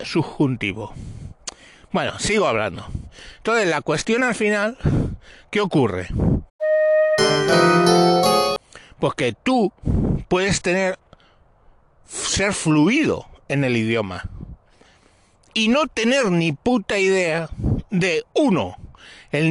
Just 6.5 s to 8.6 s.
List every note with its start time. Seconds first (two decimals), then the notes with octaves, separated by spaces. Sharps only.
6.60 D#5
7.18 D3 G4 C6
7.48 E3 F3 D#4
7.87 A4 F#5
8.23 G#4 C#5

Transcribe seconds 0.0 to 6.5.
subjuntivo? Bueno, sigo hablando. Entonces, la cuestión al final, ¿qué ocurre?